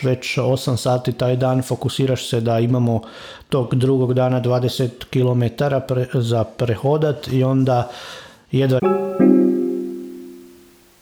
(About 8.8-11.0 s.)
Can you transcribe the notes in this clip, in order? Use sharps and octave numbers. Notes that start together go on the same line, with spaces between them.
G3 F#4 G4 C#5 G#5 E6
G3 C4 D#4 F4 G4